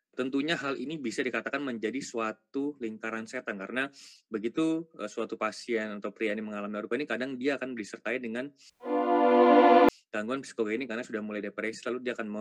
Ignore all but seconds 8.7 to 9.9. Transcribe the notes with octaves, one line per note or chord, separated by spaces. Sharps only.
B3 D4 F4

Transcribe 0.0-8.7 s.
Tentunya hal ini bisa dikatakan menjadi suatu lingkaran setan. Karena begitu uh, suatu pasien atau pria ini mengalami arupa ini kadang dia akan disertai dengan